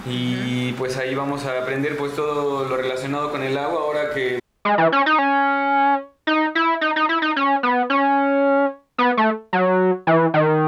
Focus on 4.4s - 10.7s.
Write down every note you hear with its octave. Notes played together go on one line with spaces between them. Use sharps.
G#3
E3
C#4
D#4
C#4
D#4
E4
D#4
D#4
E4
D#4
C#4
B3
C#4
B3
A3
F#3
E3
D#3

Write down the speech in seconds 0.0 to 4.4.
Y pues ahí vamos a aprender pues todo lo relacionado con el agua, ahora que